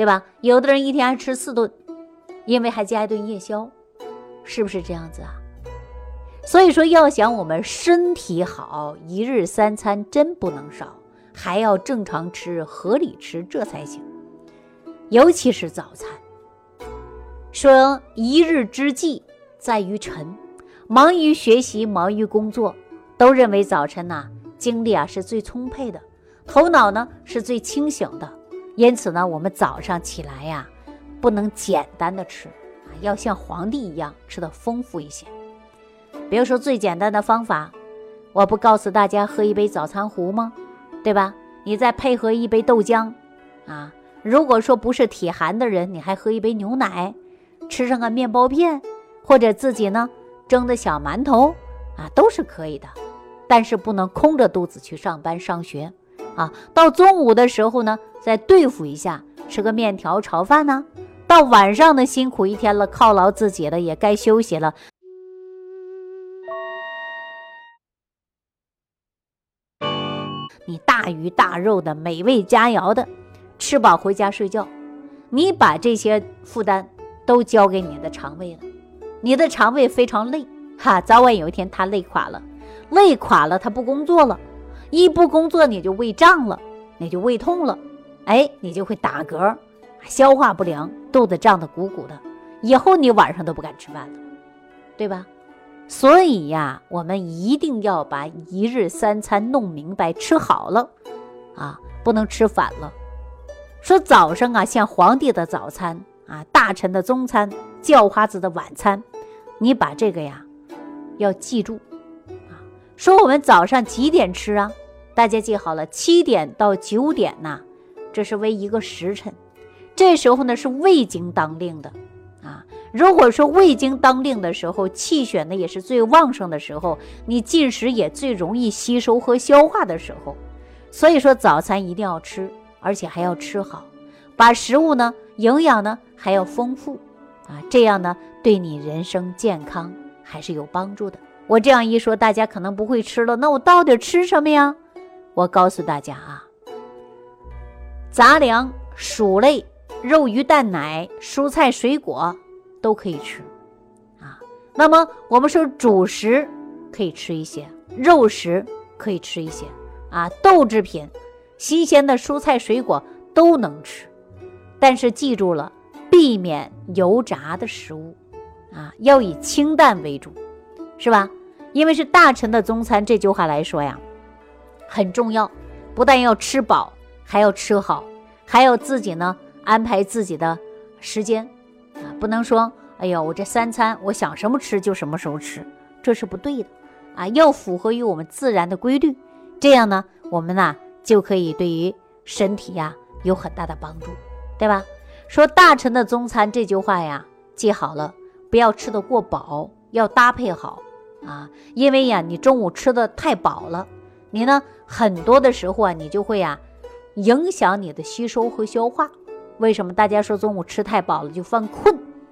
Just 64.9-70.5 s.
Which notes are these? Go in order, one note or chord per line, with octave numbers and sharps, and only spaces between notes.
F#4
E5 A#5 C#6
G2 A#2 D3 A3 B3 D5 C#6 F#7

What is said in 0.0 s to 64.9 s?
对吧？有的人一天还吃四顿，因为还加一顿夜宵，是不是这样子啊？所以说，要想我们身体好，一日三餐真不能少，还要正常吃、合理吃，这才行。尤其是早餐。说一日之计在于晨，忙于学习、忙于工作，都认为早晨呐，精力啊是最充沛的，头脑呢是最清醒的。因此呢，我们早上起来呀，不能简单的吃啊，要像皇帝一样吃的丰富一些。比如说最简单的方法，我不告诉大家喝一杯早餐糊吗？对吧？你再配合一杯豆浆，啊，如果说不是体寒的人，你还喝一杯牛奶，吃上个面包片，或者自己呢蒸的小馒头，啊，都是可以的。但是不能空着肚子去上班上学，啊，到中午的时候呢，再对付一下，吃个面条炒饭呢。到晚上呢，辛苦一天了，犒劳自己了，也该休息了。